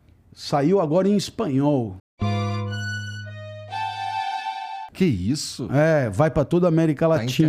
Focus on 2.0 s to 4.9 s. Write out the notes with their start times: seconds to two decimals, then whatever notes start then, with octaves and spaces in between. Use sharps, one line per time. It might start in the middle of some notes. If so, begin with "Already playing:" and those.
2.21 G#2 F4 B4 D6
2.72 F#6
3.25 D#5
3.71 F#5 G5 A5